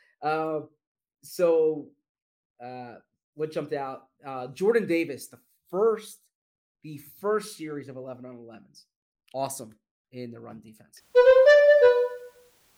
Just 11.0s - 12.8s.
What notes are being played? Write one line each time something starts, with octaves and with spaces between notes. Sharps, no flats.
B4
C5
D5
D5
B4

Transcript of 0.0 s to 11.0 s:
Um, so, uh, what jumped out? Uh, Jordan Davis, the first, the first series of 11 on 11s. Awesome in the run defense.